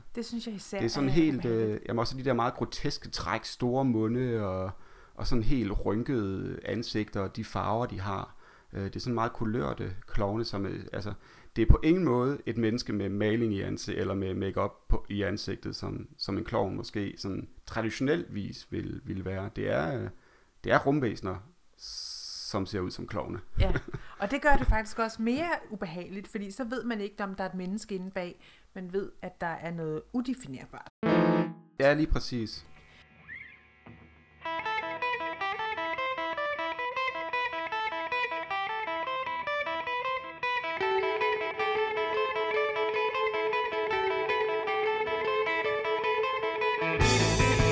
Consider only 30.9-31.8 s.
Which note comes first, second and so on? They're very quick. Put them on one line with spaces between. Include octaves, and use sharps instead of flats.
A3 E3 D#4 F3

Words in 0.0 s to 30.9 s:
Det synes jeg især Det er sådan er helt, øh, jamen også de der meget groteske træk, store munde og, og sådan helt rynkede ansigter og de farver, de har. Øh, det er sådan meget kulørte klovne, som er, altså, det er på ingen måde et menneske med maling i ansigtet, eller med makeup på, i ansigtet, som, som en klovn måske sådan traditionelt vis vil, vil være. Det er, øh, det er rumvæsener, som ser ud som klovne. Ja, og det gør det faktisk også mere ubehageligt, fordi så ved man ikke, om der er et menneske inde bag. Man ved, at der er noget udefinerbart.